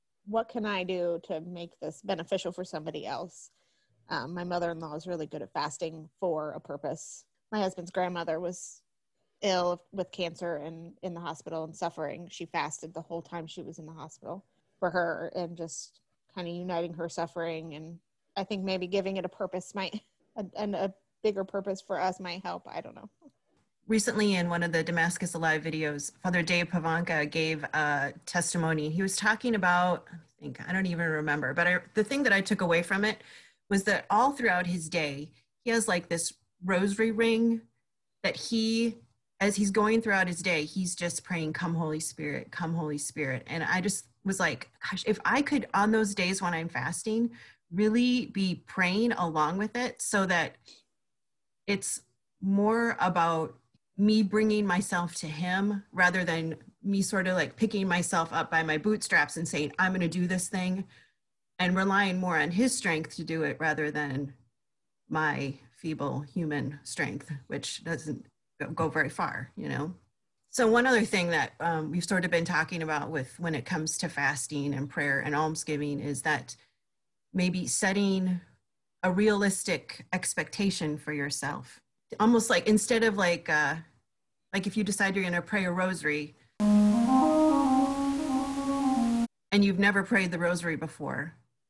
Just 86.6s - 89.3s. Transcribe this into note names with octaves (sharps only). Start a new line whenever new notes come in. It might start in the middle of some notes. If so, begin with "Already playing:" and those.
Already playing: G#3
A#3
C4
D#4
C#4
C4
C#4
D#4
C4
C#4
C#4
C#4
C4
A#3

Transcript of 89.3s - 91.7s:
and you've never prayed the rosary before